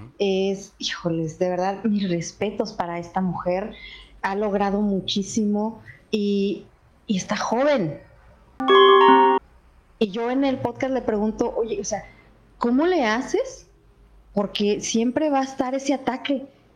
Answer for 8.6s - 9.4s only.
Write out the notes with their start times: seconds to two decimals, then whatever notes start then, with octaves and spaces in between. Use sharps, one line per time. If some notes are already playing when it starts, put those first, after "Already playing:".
Already playing: C4
8.68 G4 C#6
8.75 C6
8.89 G4
9.01 A#5
9.08 C4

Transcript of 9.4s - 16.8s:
Y yo en el podcast le pregunto, oye, o sea, ¿cómo le haces? Porque siempre va a estar ese ataque.